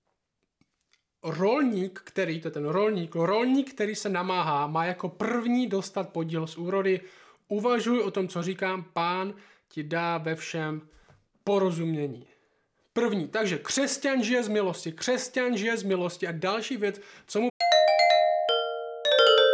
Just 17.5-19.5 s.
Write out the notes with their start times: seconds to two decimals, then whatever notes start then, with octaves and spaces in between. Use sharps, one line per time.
17.60 F5
17.72 D#5
17.88 G5
17.99 F5
18.10 D#5
18.49 A#4
19.05 D5
19.12 C5
19.19 A#4
19.27 A4
19.38 C5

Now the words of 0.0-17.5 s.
Rolník, který, to je ten rolník, rolník, který se namáhá, má jako první dostat podíl z úrody. Uvažuj o tom, co říkám, pán ti dá ve všem porozumění. První, takže křesťan žije z milosti, křesťan žije z milosti a další věc, co mu